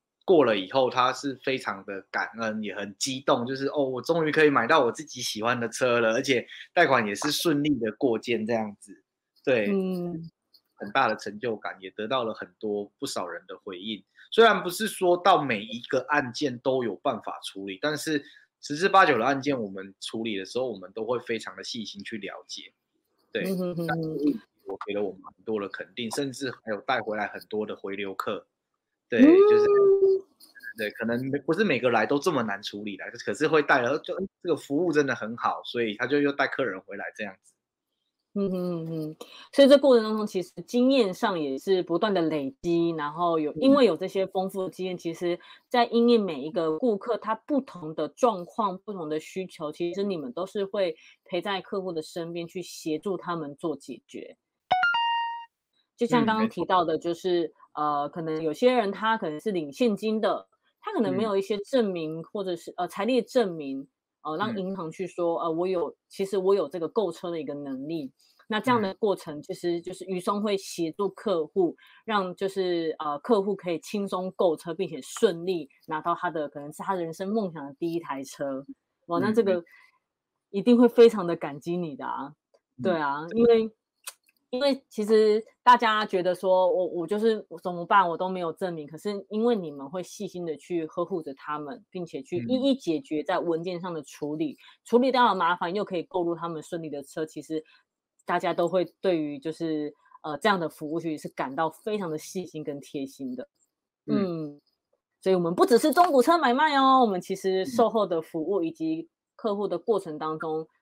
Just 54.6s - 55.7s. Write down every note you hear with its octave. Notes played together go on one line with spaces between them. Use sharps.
F#5
F6
A#5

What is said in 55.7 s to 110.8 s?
就像刚刚提到的，就是、嗯、呃，可能有些人他可能是领现金的，他可能没有一些证明，嗯、或者是呃财力证明，呃，让银行去说，呃，我有，其实我有这个购车的一个能力。那这样的过程，其实就是余松会协助客户，让就是呃客户可以轻松购车，并且顺利拿到他的可能是他人生梦想的第一台车。哇，那这个一定会非常的感激你的啊，嗯、对啊，因为。因为其实大家觉得说我我就是怎么办，我都没有证明。可是因为你们会细心的去呵护着他们，并且去一一解决在文件上的处理，嗯、处理掉了麻烦，又可以购入他们顺利的车。其实大家都会对于就是呃这样的服务，其实是感到非常的细心跟贴心的。嗯，嗯，所以我们不只是中古车买卖哦，我们其实售后的服务以及客户的过程当中。